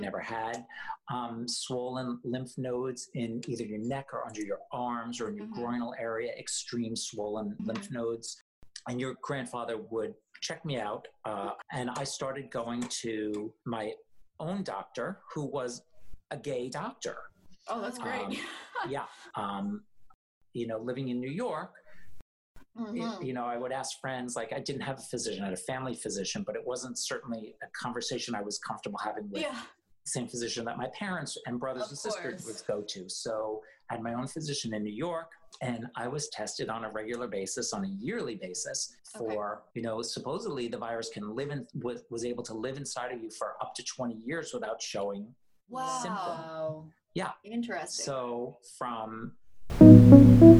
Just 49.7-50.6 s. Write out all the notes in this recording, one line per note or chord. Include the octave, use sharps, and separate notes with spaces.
A2 F#3 B3 D#4
C#4
E4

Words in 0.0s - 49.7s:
never had, um, swollen lymph nodes in either your neck or under your arms or in your Mhm. groinal area, extreme swollen lymph nodes. And your grandfather would check me out. Uh, and I started going to my own doctor, who was a gay doctor oh, that's great. um, yeah. Um, you know, living in New York, Mhm. you know, I would ask friends, like, I didn't have a physician, I had a family physician, but it wasn't certainly a conversation I was comfortable having with Yeah. Same physician that my parents and brothers Of and sisters course. would go to. So I had my own physician in New York, and I was tested on a regular basis, on a yearly basis, for, you know, supposedly the virus can live in, was, was able to live inside of you for up to 20 years without showing Wow. symptom. Wow. Interesting. So from